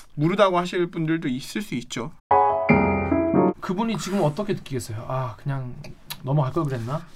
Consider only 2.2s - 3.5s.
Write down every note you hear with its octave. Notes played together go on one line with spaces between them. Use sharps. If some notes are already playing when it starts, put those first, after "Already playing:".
G#4 C#5 F#5 G#5 B5
E5
C2 F2 G#4 C7 D7
E4
F#3 G3 D#4 F4 A4 C#5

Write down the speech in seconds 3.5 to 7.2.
그분이 지금 어떻게 느끼겠어요? 아 그냥 넘어갈 걸 그랬나?